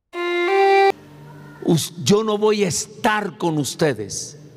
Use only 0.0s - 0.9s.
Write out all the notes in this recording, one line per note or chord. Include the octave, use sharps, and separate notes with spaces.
F4
G4